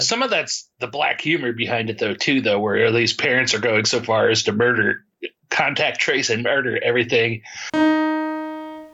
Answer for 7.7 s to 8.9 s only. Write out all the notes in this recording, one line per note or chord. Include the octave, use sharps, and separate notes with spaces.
D#4